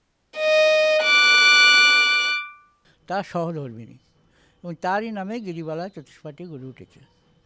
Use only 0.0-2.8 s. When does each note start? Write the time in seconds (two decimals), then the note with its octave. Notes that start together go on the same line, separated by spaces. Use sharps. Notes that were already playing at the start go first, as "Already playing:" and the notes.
0.38 D#5
1.03 D6 F#6